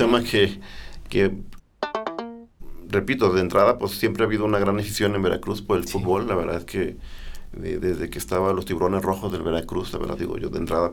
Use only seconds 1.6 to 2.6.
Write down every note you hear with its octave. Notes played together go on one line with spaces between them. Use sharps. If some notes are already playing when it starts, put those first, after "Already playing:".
D4
A3
E3
A#3